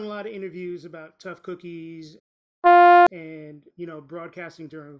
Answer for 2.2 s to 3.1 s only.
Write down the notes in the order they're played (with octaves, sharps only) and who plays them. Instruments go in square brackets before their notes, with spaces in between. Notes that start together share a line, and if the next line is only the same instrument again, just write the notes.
[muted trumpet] F4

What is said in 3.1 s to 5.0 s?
and you know broadcasting during